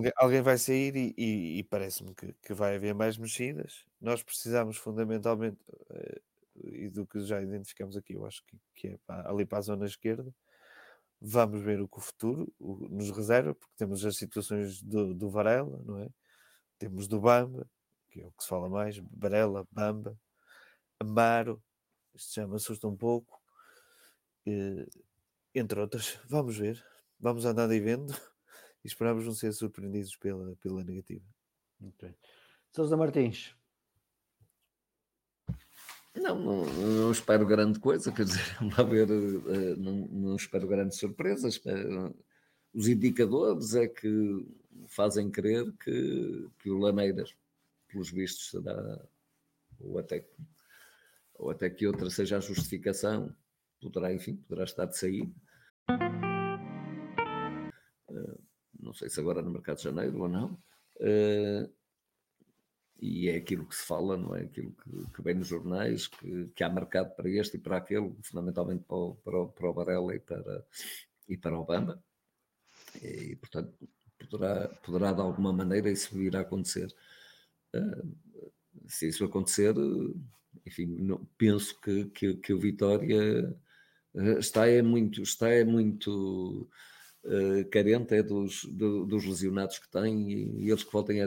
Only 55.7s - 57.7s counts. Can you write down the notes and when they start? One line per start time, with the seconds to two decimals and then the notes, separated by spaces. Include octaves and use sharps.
55.89 A2 F3 A3 B3
56.01 F4
56.23 G4
56.58 D3 F#3 A3 C4 D#4
57.18 A#4
57.26 D2 D3 F#3 B3 D#4 A4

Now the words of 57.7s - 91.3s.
Eh, não sei se agora no mercado de janeiro ou não. Eh, e é aquilo que se fala, não é? Aquilo que, que vem nos jornais, que, que há mercado para este e para aquele, fundamentalmente para o, para o, para o Varela e para, e para o Bamba. E, portanto, poderá, poderá de alguma maneira isso vir a acontecer. Uh, se isso acontecer, enfim, não, penso que, que, que o Vitória está é muito, está é muito uh, carente é dos, do, dos lesionados que tem e, e, eles que voltem é